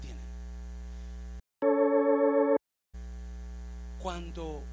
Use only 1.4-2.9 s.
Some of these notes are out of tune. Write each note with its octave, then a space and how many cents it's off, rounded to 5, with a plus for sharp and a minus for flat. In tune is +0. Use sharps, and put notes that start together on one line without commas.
C#4 +45 A4 +10 C#5 +0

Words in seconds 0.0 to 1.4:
tienen.